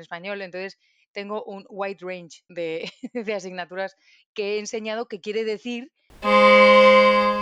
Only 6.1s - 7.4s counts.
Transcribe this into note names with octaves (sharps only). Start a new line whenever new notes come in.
G#3 C5